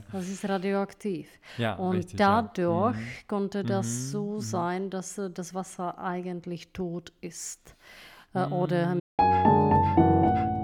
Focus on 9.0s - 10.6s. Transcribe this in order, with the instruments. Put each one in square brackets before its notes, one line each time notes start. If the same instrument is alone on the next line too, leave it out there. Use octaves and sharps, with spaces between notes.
[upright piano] F#2 G#5
D3 G#3 A5
F#1 A5
F#2 E3 F#5
A1 F#5